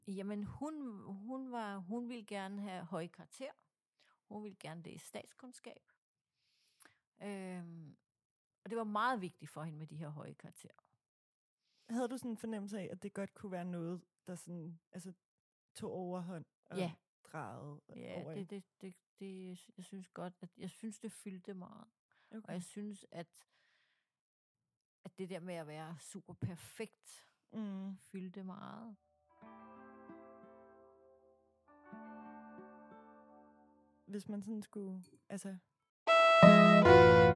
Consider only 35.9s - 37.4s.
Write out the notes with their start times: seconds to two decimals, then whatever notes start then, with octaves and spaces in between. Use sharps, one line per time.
36.08 E5
36.43 F3 G3 G#3 D#5
36.85 A1 F#2 F4 F#4 B4